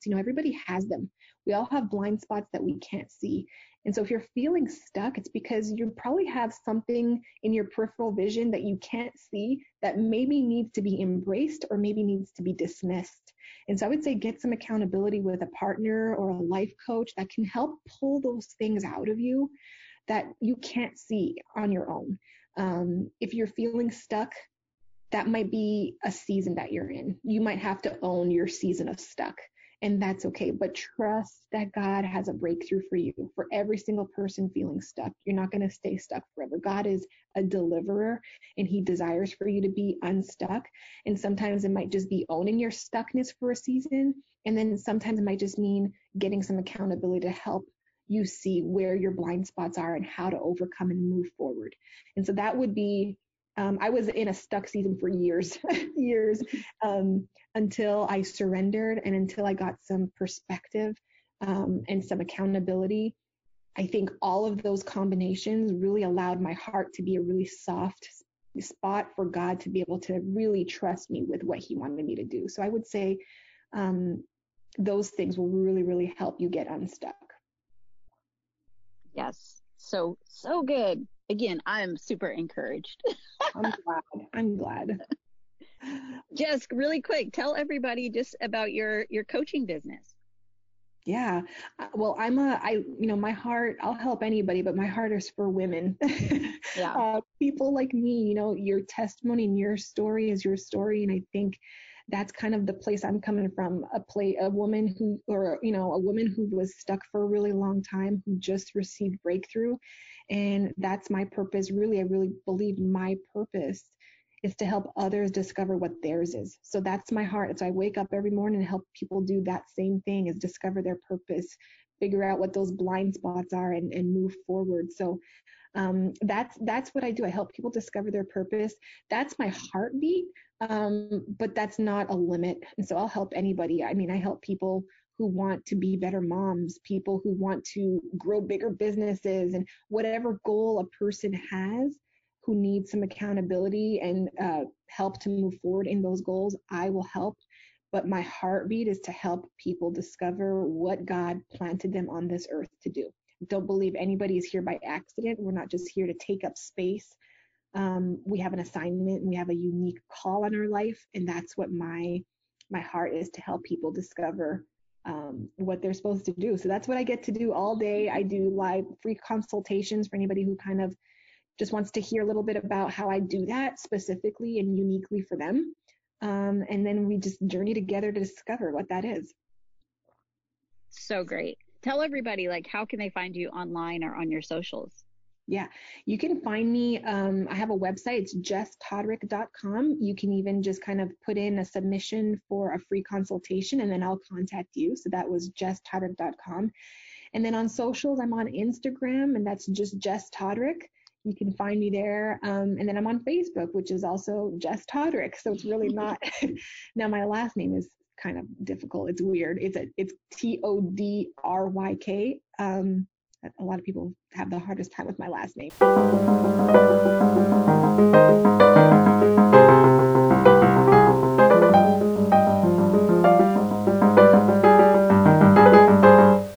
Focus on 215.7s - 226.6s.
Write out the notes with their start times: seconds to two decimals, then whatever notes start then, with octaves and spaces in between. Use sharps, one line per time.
215.81 G3 G4 B4
215.96 G#2
216.12 G3
216.28 G#2
216.44 G3
216.59 G#2
216.68 D#5
216.74 G3 B4 D5
216.90 G3
217.05 G3
217.21 G#2
217.36 G3
217.52 G#2
217.68 D#3
217.83 G#2
217.98 G#3
218.13 D#3 C5 D#5
218.29 G#3
218.45 G#2
218.60 G#2 B4 D5
218.76 D#3
218.92 G#2
219.06 G#2
219.21 G#3
219.38 G#2
219.53 C3 G#4 C5
219.69 C3
219.84 C3
219.99 C3
220.15 C3
220.30 C2
220.45 C2 G4 B4
220.62 C2
220.76 C3
220.87 G4
220.92 C2 G#4
221.07 C3
221.23 C3
221.38 G#3 G#4 C5
221.50 B4 D5
221.54 F3
221.62 B4 D5
221.69 G2 D#5 G5
221.85 G#3
222.01 G#3
222.16 G2
222.32 G2 D#5 G5
222.47 G2
222.63 F3
222.78 G2
222.93 G#3
223.09 F3
223.24 G3 D5 F5
223.39 G3
223.56 G#2
223.71 G#2
223.87 G3
224.02 G#2
224.17 G3 B4 D5
224.33 G#2
224.48 G3
224.63 G3 G#4
224.79 G3
224.94 G3
225.10 G2
225.26 D#3
225.41 G2
225.56 G2 G#4
225.66 B4
225.72 G#3 G#4
225.88 G2
226.03 G2 G#4 C5
226.18 G2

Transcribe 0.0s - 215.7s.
You know everybody has them. We all have blind spots that we can't see. And so if you're feeling stuck, it's because you probably have something in your peripheral vision that you can't see that maybe needs to be embraced or maybe needs to be dismissed. And so I would say get some accountability with a partner or a life coach that can help pull those things out of you that you can't see on your own. Um, if you're feeling stuck, that might be a season that you're in. You might have to own your season of stuck and that's okay. But trust that God has a breakthrough for you, for every single person feeling stuck. You're not going to stay stuck forever. God is a deliverer and he desires for you to be unstuck. And sometimes it might just be owning your stuckness for a season. And then sometimes it might just mean getting some accountability to help you see where your blind spots are and how to overcome and move forward. And so that would be um, I was in a stuck season for years, years um, until I surrendered and until I got some perspective um, and some accountability. I think all of those combinations really allowed my heart to be a really soft spot for God to be able to really trust me with what He wanted me to do. So I would say um, those things will really, really help you get unstuck. Yes. So, so good again, I'm super encouraged. I'm glad. I'm glad. Jess, really quick, tell everybody just about your your coaching business. Yeah. Uh, well, I'm a, I, you know, my heart, I'll help anybody, but my heart is for women. yeah. Uh, people like me, you know, your testimony and your story is your story. And I think that's kind of the place I'm coming from. A play, a woman who, or you know, a woman who was stuck for a really long time, who just received breakthrough, and that's my purpose. Really, I really believe my purpose is to help others discover what theirs is. So that's my heart. So I wake up every morning and help people do that same thing: is discover their purpose, figure out what those blind spots are, and, and move forward. So um, that's that's what I do. I help people discover their purpose. That's my heartbeat, um, but that's not a limit. And so I'll help anybody. I mean, I help people who want to be better moms, people who want to grow bigger businesses, and whatever goal a person has who needs some accountability and uh, help to move forward in those goals, I will help. But my heartbeat is to help people discover what God planted them on this earth to do don't believe anybody is here by accident. We're not just here to take up space. Um, we have an assignment and we have a unique call on our life, and that's what my my heart is to help people discover um, what they're supposed to do. So that's what I get to do all day. I do live free consultations for anybody who kind of just wants to hear a little bit about how I do that specifically and uniquely for them. Um, and then we just journey together to discover what that is. So great tell everybody like how can they find you online or on your socials? Yeah, you can find me. Um, I have a website. It's jesstodryk.com. You can even just kind of put in a submission for a free consultation, and then I'll contact you. So that was jesstodryk.com. And then on socials, I'm on Instagram, and that's just Jess Todryk. You can find me there. Um, and then I'm on Facebook, which is also Jess Todryk. So it's really not. now my last name is kind of difficult. It's weird. It's a it's T O D R Y K. Um, a lot of people have the hardest time with my last name.